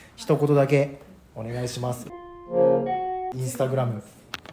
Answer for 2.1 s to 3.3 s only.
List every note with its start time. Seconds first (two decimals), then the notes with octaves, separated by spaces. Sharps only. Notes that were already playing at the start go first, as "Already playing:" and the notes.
Already playing: F4
2.48 C#3 F3 A#3
2.86 F#4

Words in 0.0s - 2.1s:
一言だけお願いします。